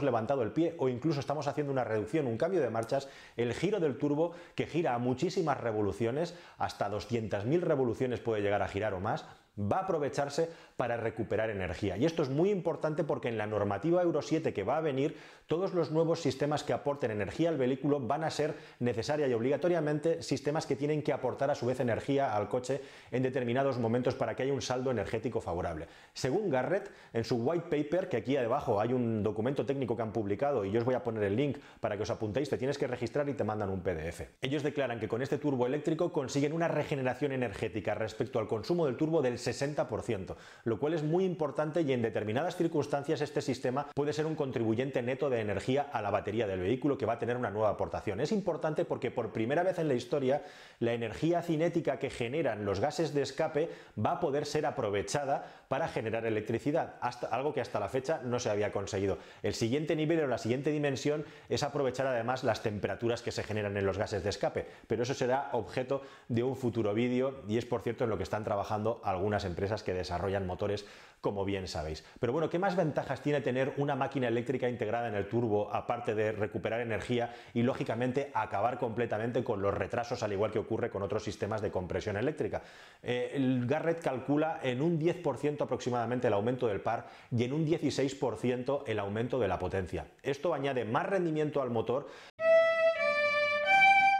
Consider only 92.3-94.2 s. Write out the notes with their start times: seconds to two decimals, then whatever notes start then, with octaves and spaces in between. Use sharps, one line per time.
92.41 E5
92.98 D5
93.66 G5